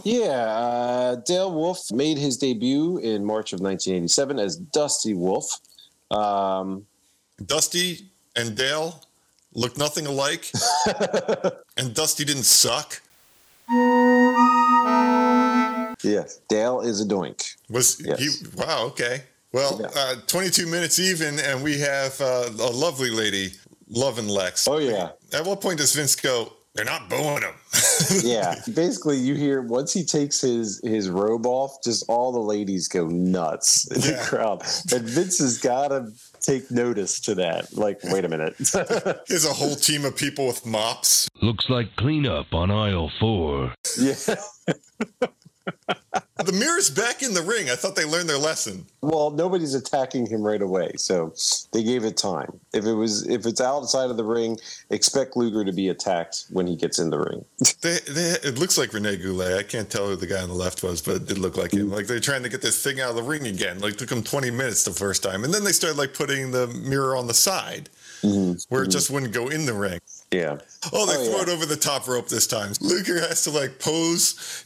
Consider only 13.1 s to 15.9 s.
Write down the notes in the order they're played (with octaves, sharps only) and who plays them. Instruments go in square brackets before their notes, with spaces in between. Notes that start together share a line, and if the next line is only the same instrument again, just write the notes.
[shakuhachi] B3 [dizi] A#5
[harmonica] D#6
[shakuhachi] B3
[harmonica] A3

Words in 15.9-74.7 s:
yes, Dale is a doink. Was Yes. he? Wow. Okay. Well, Yeah. uh, 22 minutes even, and we have uh, a lovely lady loving Lex. Oh yeah, At what point does Vince go? They're not booing him. yeah. Basically, you hear once he takes his his robe off, just all the ladies go nuts in the crowd, and Vince has got to take notice to that. Like, wait a minute. There's a whole team of people with mops. Looks like cleanup on aisle four. yeah. The mirror's back in the ring. I thought they learned their lesson. Well, nobody's attacking him right away, so they gave it time. If it was if it's outside of the ring, expect Luger to be attacked when he gets in the ring. They, they, it looks like Rene Goulet. I can't tell who the guy on the left was, but it did look like him. Mm. Like they're trying to get this thing out of the ring again. Like took them 20 minutes the first time, and then they started like putting the mirror on the side mm-hmm. where it mm-hmm. just wouldn't go in the ring. Yeah. Oh, they Oh, throw yeah. it over the top rope this time. Luger has to like pose.